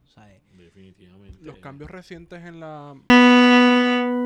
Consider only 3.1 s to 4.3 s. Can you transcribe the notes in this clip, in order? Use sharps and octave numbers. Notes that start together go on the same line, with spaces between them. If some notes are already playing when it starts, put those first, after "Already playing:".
Already playing: B3